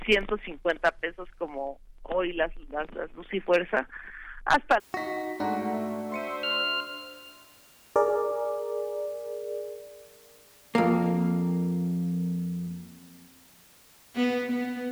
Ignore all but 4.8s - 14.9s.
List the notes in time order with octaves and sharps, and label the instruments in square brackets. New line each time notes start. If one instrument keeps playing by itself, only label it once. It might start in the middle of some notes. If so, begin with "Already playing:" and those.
[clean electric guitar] D#4 F#4 [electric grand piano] A#6 B6
[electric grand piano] G#2 F#5 A#5 [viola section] A3 [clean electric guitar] D4 F#4
[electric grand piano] E5
[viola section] C5 E5 [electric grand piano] C6 C#7 D#7
[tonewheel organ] F6
[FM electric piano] G#4 A#4 D5
[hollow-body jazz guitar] F2 A#3
[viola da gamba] B3
B3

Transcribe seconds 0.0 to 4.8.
150 pesos como hoy las las, las luz y fuerza hasta